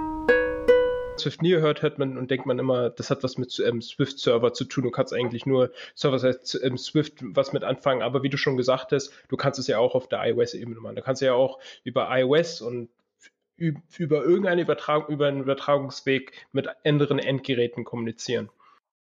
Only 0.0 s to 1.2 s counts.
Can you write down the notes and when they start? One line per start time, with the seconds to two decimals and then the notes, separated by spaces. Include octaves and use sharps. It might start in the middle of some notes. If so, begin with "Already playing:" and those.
Already playing: D#4
0.28 B4 C#5
0.68 B4